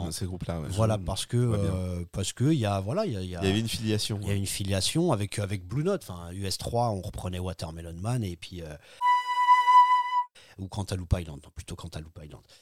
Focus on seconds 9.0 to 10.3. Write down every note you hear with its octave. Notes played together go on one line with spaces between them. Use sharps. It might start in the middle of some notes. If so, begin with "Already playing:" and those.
B5